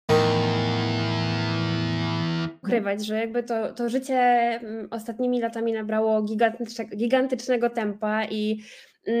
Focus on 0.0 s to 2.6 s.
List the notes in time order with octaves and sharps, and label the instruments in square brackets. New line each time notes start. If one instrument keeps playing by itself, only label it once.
[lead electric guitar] E2 [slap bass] A2 F3 [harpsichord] D#3